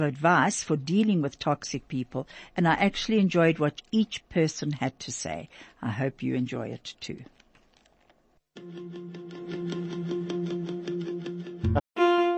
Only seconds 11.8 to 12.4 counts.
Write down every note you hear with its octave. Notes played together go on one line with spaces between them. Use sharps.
F4